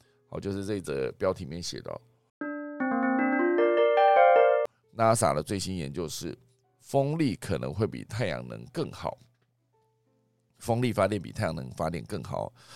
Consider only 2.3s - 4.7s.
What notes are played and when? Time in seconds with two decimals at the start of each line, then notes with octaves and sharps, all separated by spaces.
2.41 D4
2.80 C4
2.91 A#3
3.03 C4
3.19 D4
3.33 D4
3.39 F4
3.58 A#4 D5
3.77 A#4 D5
3.97 D5 G5
4.08 D5
4.16 C5 F5
4.36 A#4 D5